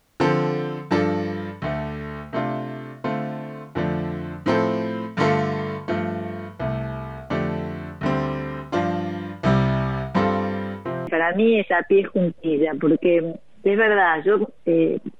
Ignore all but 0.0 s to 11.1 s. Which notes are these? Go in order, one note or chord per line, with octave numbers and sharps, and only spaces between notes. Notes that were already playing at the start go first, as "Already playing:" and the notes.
D3 F3 C4 A4
G2 F3 D4 A4
D2 D3 A3
C3 A3 D4 F4
D3 A3 C4 F4
F2 D3 F3 A3 D4
A2 F3 C4 A4
G2 D3 A3 F4 A4
G2 F3 A3
C2 C3 A3
F2 D3 A3 D4 G4
D2 D3 G3 C4
G2 F3 D4 F4
C2 C3 G3
G2 G3 C4 F4 A4
C3 F3 C4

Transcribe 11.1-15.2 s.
Para mí es a pie juntilla, porque es verdad, yo eh,